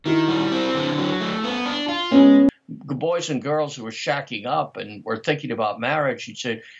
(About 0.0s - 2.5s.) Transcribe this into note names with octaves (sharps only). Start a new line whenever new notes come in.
D#3 E4 F#4
G3
C4
D3
F#3
A3
B3
D4
F4
G#3 B3 C#4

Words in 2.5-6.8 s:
boys and girls who were shacking up and were thinking about marriage. He'd say,